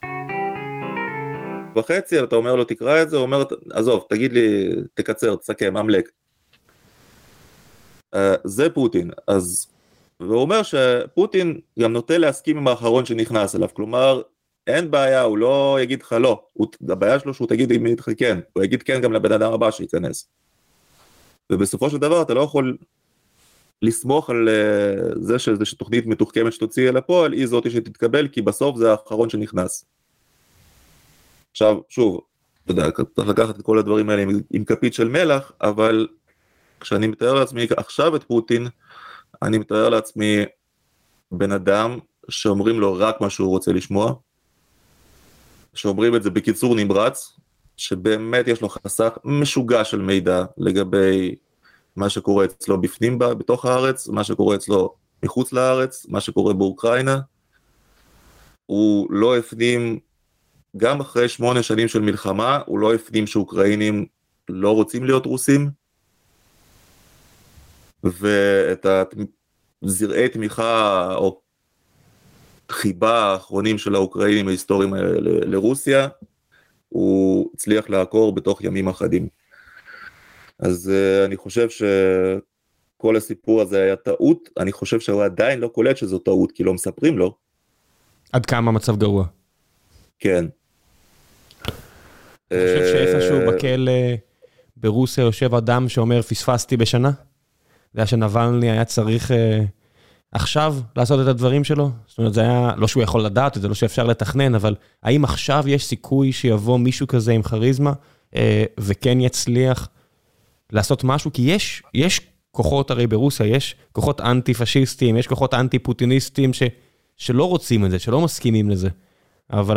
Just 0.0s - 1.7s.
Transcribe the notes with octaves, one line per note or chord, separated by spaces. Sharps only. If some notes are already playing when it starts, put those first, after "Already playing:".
C#3 F#4
E3 G3 C4 G4
C#3 G#4
E3 G3 C4
A#4
C#3 A4
E3 G3 C4